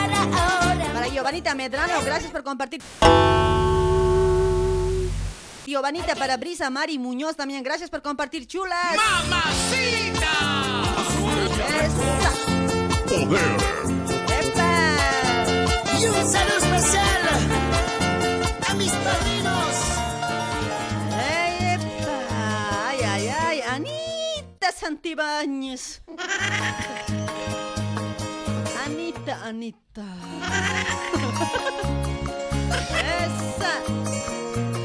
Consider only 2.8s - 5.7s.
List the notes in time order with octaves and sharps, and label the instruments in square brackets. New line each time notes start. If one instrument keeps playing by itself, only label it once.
[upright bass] F#1 D#2 [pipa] E3 A3 [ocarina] F#4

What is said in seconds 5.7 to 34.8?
Giovanita para Brisa Mari Muñoz también, gracias por compartir, chulas. ¡Mamacita! Poder. Y un saludo especial a mis padrinos. ¡Ey, epa! ¡Ay, ay, ay! ¡Anita Santibáñez! Anita, Anita. ¡Esa!